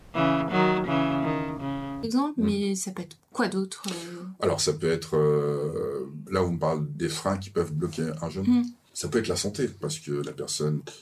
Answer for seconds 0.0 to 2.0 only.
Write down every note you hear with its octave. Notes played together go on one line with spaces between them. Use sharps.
C#3 E3
D#3 F#3
C#3 E3
D#3
C#3